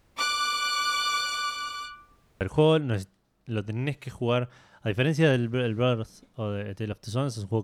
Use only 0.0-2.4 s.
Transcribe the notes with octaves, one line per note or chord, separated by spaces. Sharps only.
D6 F#6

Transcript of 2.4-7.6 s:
El juego no es- lo tenés que jugar. A diferencia del Br- el Brothers o de Tale of Two Sons, es un juego